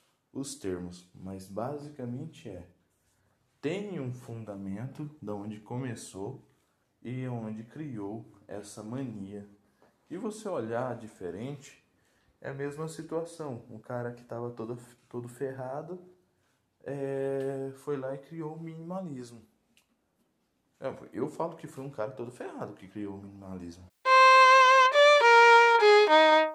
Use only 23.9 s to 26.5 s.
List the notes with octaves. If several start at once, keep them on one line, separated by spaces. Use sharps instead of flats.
C5
D5
A#4
G#4
D#4